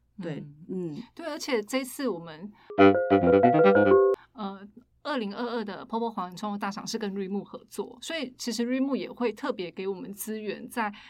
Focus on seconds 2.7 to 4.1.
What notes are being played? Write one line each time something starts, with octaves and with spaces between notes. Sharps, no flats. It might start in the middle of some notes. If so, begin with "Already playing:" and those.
Already playing: G#4
G2 F5
C5
G2 F5
F2
G2 B4
B2 F5
D#3
B4
G3
G#2 C5
G2
G4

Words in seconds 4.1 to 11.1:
呃，二零二二的 Popo 黄创作大赏是跟瑞木合作，所以其实瑞木也会特别给我们资源，在